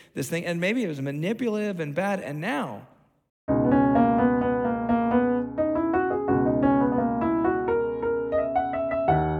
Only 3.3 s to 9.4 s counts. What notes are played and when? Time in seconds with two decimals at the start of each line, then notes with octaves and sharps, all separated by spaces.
3.48 C#2 B2 D#4
3.64 B3
3.72 C#4
3.95 A#3
4.18 B3
4.41 B3
4.64 A#3
4.89 A#3
5.11 B3
5.58 D#4
5.75 E4
5.93 F#4
6.10 G#4
6.28 C#2 B2 F#4
6.45 D#4
6.63 C#4
6.80 B3
6.92 B3
6.98 A#3
7.21 E4
7.44 F#4
7.68 A#4
8.02 A#4
8.32 D#5
8.38 E5
8.56 F#5
8.73 E5
8.91 E5
9.08 D#2 D#3 F#5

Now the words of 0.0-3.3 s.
this thing. And maybe it was manipulative and bad. And now,